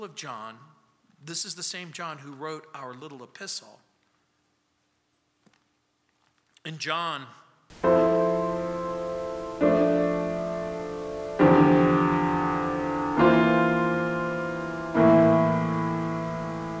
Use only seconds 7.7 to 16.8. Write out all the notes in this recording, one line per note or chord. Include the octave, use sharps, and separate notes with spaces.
F3 C4 E4 A4 C5
F3 A3 D4
E2 D3 F3 C4 G4
E3 A#3 F4 C5
A2 E3 A#3 E4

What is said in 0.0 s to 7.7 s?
of John, this is the same John who wrote our little epistle. In John